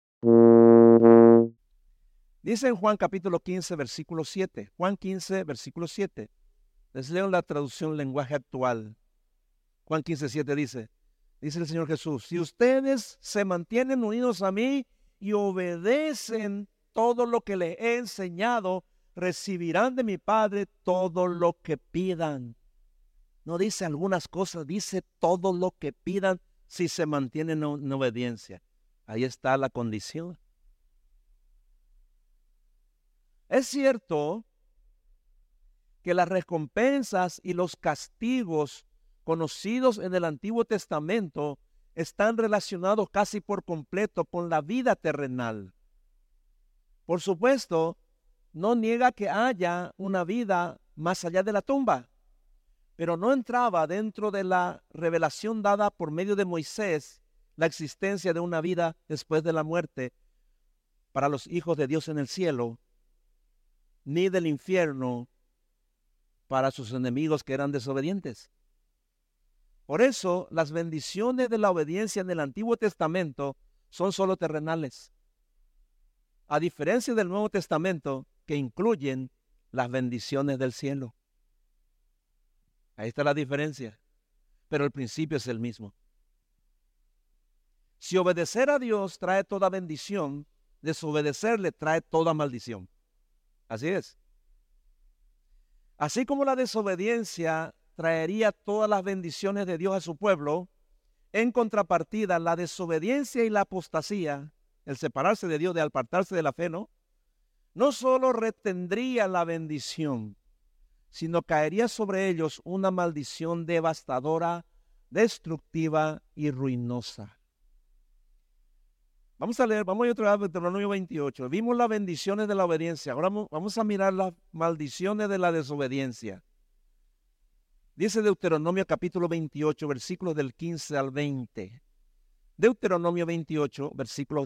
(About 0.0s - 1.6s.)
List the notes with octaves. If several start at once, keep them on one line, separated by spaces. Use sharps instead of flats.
A#2
A#2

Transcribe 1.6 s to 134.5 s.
Dice en Juan capítulo 15, versículo 7. Juan 15, versículo 7. Les leo la traducción lenguaje actual. Juan 15, 7 dice, dice el Señor Jesús, si ustedes se mantienen unidos a mí y obedecen todo lo que les he enseñado, recibirán de mi Padre todo lo que pidan. No dice algunas cosas, dice todo lo que pidan si se mantienen en obediencia. Ahí está la condición. Es cierto que las recompensas y los castigos conocidos en el Antiguo Testamento están relacionados casi por completo con la vida terrenal. Por supuesto, no niega que haya una vida más allá de la tumba, pero no entraba dentro de la revelación dada por medio de Moisés la existencia de una vida después de la muerte para los hijos de Dios en el cielo, ni del infierno para sus enemigos que eran desobedientes. Por eso las bendiciones de la obediencia en el Antiguo Testamento son solo terrenales. A diferencia del Nuevo Testamento, que incluyen las bendiciones del cielo. Ahí está la diferencia. Pero el principio es el mismo. Si obedecer a Dios trae toda bendición, desobedecerle trae toda maldición. Así es. Así como la desobediencia traería todas las bendiciones de Dios a su pueblo. En contrapartida, la desobediencia y la apostasía, el separarse de Dios, de apartarse de la fe, ¿no? No solo retendría la bendición, sino caería sobre ellos una maldición devastadora, destructiva y ruinosa. Vamos a leer, vamos a ir otra vez Deuteronomio 28. Vimos las bendiciones de la obediencia. Ahora vamos a mirar las maldiciones de la desobediencia. Dice Deuteronomio capítulo 28, versículos del 15 al 20. Deuteronomio 28, versículos